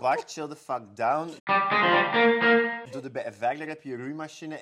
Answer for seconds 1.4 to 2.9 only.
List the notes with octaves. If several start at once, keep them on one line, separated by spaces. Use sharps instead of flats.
G3
G#3
F3
G3
A#3
A#3